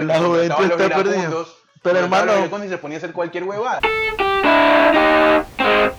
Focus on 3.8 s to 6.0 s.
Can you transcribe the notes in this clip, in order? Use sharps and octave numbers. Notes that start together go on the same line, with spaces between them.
A4
G4
D4 E4
D#4 G4
G#3 C4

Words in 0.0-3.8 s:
La juventud está perdida. Pero, hermano- y se ponía a hacer cualquier huevada.